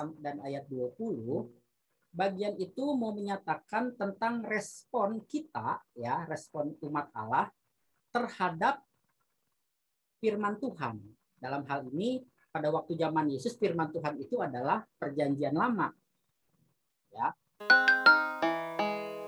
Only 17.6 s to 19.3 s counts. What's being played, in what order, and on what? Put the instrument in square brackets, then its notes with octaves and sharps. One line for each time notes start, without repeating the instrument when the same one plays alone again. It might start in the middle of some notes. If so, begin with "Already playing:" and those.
Already playing: [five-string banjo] G#3
[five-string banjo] C4 [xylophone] F#6
[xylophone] G6
[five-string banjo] D#4 [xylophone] F6
[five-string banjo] E3
G#3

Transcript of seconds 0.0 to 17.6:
dan ayat 20 bagian itu mau menyatakan tentang respon kita ya respon umat Allah terhadap firman Tuhan. Dalam hal ini pada waktu zaman Yesus firman Tuhan itu adalah perjanjian lama. Ya.